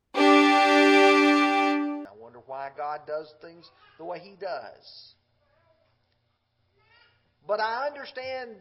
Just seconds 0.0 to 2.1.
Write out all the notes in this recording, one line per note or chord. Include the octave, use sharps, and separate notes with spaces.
D4 G4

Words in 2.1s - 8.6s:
I wonder why God does things the way He does. But I understand